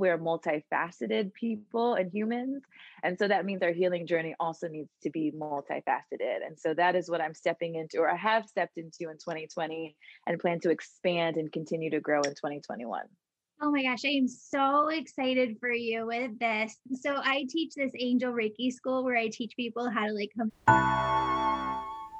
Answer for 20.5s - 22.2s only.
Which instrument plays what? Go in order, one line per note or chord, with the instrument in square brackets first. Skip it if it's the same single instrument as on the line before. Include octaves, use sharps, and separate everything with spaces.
[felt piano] C2 [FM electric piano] A5 [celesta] B5 F#6 [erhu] C#6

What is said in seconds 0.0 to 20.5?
We're multifaceted people and humans. And so that means our healing journey also needs to be multifaceted. And so that is what I'm stepping into, or I have stepped into in 2020 and plan to expand and continue to grow in 2021. Oh my gosh, I am so excited for you with this. So I teach this angel Reiki school where I teach people how to like come